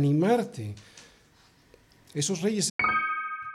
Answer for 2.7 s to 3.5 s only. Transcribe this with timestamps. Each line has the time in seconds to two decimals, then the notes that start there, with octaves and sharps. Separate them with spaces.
2.79 C#7
2.84 D#6
2.89 G6